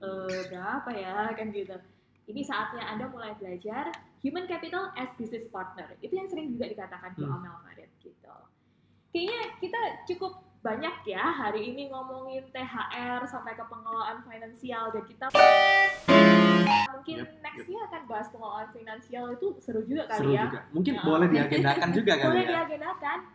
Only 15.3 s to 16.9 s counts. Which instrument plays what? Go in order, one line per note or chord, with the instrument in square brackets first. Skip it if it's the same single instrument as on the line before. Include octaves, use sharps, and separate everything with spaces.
[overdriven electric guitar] G4 [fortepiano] D5 D#5 F#5
[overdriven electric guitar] F3 [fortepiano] G#3 C#4 E4
[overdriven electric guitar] G#5 A#5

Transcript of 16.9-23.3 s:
mungkin Yep, nextnya akan bahas pengelolaan finansial itu seru juga Seru kali ya. juga. Mungkin Ya. boleh diagendakan juga kali Boleh ya. diagendakan.